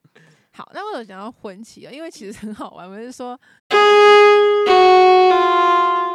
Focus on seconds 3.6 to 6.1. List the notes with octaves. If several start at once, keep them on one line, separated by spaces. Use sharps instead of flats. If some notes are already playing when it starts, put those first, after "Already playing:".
G#4
F#4
F4